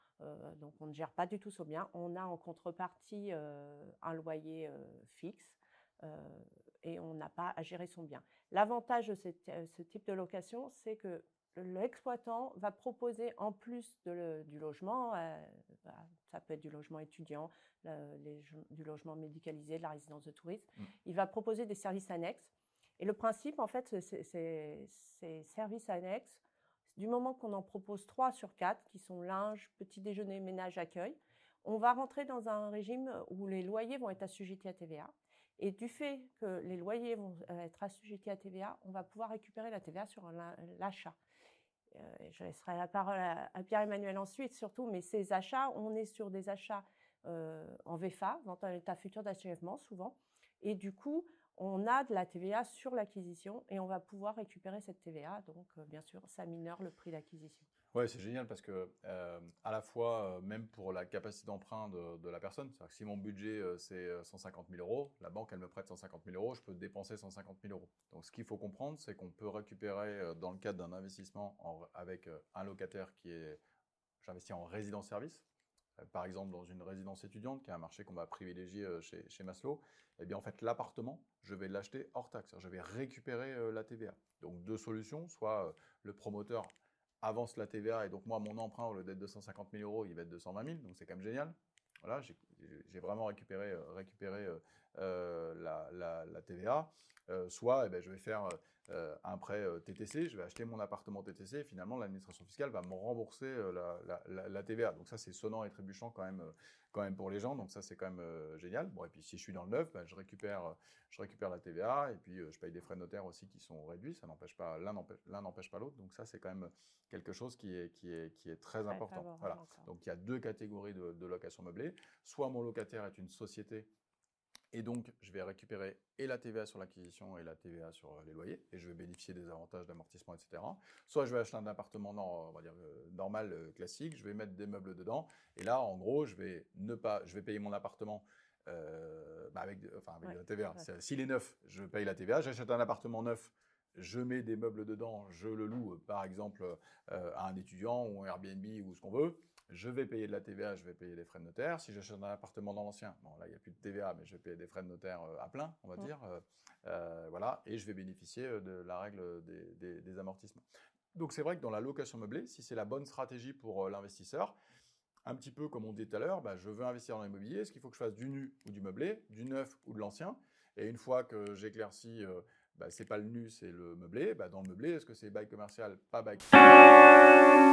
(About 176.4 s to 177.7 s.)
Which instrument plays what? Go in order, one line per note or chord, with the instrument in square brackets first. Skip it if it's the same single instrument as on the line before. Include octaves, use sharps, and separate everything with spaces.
[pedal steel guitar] C#4 D4 F#4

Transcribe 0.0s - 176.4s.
Euh, donc on ne gère pas du tout ce bien. On a en contrepartie euh, un loyer euh, fixe et on n'a pas à gérer son bien. L'avantage de ce type de location, c'est que l'exploitant va proposer en plus du logement, bah, ça peut être du logement étudiant, du logement médicalisé, de la résidence de tourisme, mmh. il va proposer des services annexes et le principe, en fait, c'est ces services annexes, du moment qu'on en propose trois sur quatre, qui sont linge, petit déjeuner, ménage, accueil, on va rentrer dans un régime où les loyers vont être assujettis à TVA. Et du fait que les loyers vont euh, être assujettis à TVA, on va pouvoir récupérer la TVA sur l'achat. Euh, je laisserai la parole à, Pierre-Emmanuel ensuite, surtout, mais ces achats, on est sur des achats euh, en VFA, vente en état futur d'achèvement souvent. Et du coup, on a de la TVA sur l'acquisition et on va pouvoir récupérer cette TVA. Donc, euh, bien sûr, ça minore le prix d'acquisition. Oui, c'est génial parce que, euh, à la fois, euh, même pour la capacité d'emprunt de, la personne, c'est-à-dire que si mon budget c'est 150 000 euros, la banque elle me prête 150 000 euros, je peux dépenser 150 000 euros. Donc, ce qu'il faut comprendre, c'est qu'on peut récupérer dans le cadre d'un investissement avec un locataire qui est, j'investis en résidence-service, par exemple dans une résidence étudiante, qui est un marché qu'on va privilégier euh, chez, chez, Maslow, eh bien en fait l'appartement, je vais l'acheter hors taxe, je vais récupérer euh, la TVA. Donc deux solutions, soit le promoteur avance la TVA et donc moi mon emprunt au lieu d'être de 250 000 euros, il va être de 120 000, donc c'est quand même génial. Voilà, j'ai vraiment récupéré, récupéré la, la, TVA. soit eh ben, je vais faire euh, un prêt euh, TTC, je vais acheter mon appartement TTC, et finalement l'administration fiscale va me rembourser euh, la, TVA. Donc ça c'est sonnant et trébuchant quand même, quand même pour les gens, donc ça c'est quand même génial. Bon et puis si je suis dans le neuf, ben, je, récupère, je récupère la TVA et puis je paye des frais de notaire aussi qui sont réduits, ça n'empêche pas, l'un n'empêche pas l'autre, donc ça c'est quand même quelque chose qui est, qui est, qui est très, important. Voilà. Donc il y a deux catégories de, de location meublée, soit mon locataire est une société et donc, je vais récupérer et la TVA sur l'acquisition et la TVA sur euh, les loyers, et je vais bénéficier des avantages d'amortissement, etc. Soit je vais acheter un appartement on va dire, euh, normal, euh, classique, je vais mettre des meubles dedans, et là, en gros, je vais ne pas, je vais payer mon appartement bah, avec, enfin, avec la TVA. S'il est neuf, je paye la TVA. J'achète un appartement neuf, je mets des meubles dedans, je le loue, par exemple, à un étudiant ou un Airbnb ou ce qu'on veut je vais payer de la TVA, je vais payer des frais de notaire. Si j'achète un appartement dans l'ancien, bon là il n'y a plus de TVA, mais je vais payer des frais de notaire euh, à plein, on va dire. Euh, euh, voilà, et je vais bénéficier de la règle des, amortissements. Donc c'est vrai que dans la location meublée, si c'est la bonne stratégie pour l'investisseur, un petit peu comme on dit tout à l'heure, bah, je veux investir dans l'immobilier, est-ce qu'il faut que je fasse du nu ou du meublé, du neuf ou de l'ancien? Et une fois que j'éclaircis bah, c'est pas le nu, c'est le meublé. Bah, dans le meublé, est-ce que c'est bail commercial, pas bail mmh.